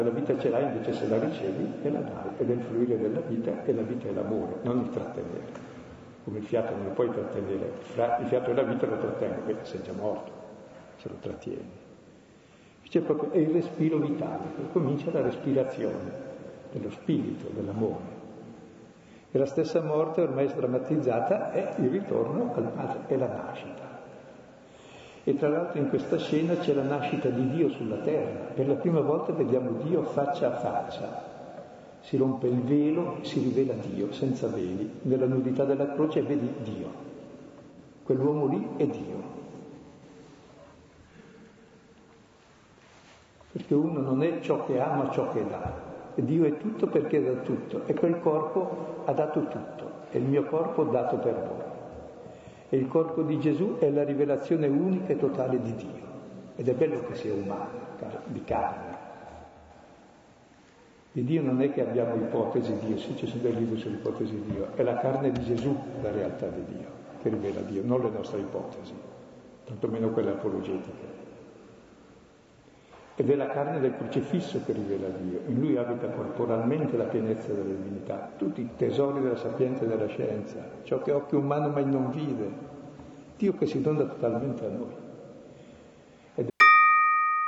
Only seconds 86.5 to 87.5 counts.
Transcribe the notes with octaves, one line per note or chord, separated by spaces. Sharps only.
D#6 A#6 D7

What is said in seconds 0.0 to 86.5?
La vita ce l'hai invece se la ricevi e la dai, ed è il fluire della vita e la vita è l'amore, non il trattenere. Come il fiato non lo puoi trattenere, il fiato e la vita lo trattengo, perché sei già morto, se lo trattieni. C'è proprio, è il respiro vitale, comincia la respirazione dello spirito, dell'amore. E la stessa morte ormai sdrammatizzata è il ritorno al Padre, è la nascita. E tra l'altro in questa scena c'è la nascita di Dio sulla terra. Per la prima volta vediamo Dio faccia a faccia. Si rompe il velo, si rivela Dio senza veli. Nella nudità della croce vedi Dio. Quell'uomo lì è Dio. Perché uno non è ciò che ha ma ciò che dà. Dio è tutto perché dà tutto. E quel corpo ha dato tutto. È il mio corpo dato per voi. E il corpo di Gesù è la rivelazione unica e totale di Dio. Ed è bello che sia umano, di carne. Di Dio non è che abbiamo ipotesi di Dio, sì ci sono dei libri sull'ipotesi di Dio, è la carne di Gesù la realtà di Dio, che rivela Dio, non le nostre ipotesi, tantomeno quelle apologetiche. Ed è la carne del crocifisso che rivela Dio. In lui abita corporalmente la pienezza della divinità, tutti i tesori della sapienza e della scienza, ciò che occhio umano mai non vide. Dio che si dona totalmente a noi. Ed